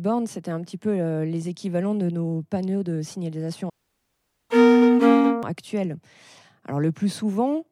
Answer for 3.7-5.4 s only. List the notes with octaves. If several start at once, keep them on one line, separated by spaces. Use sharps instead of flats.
B3 A#4
A#3 C#4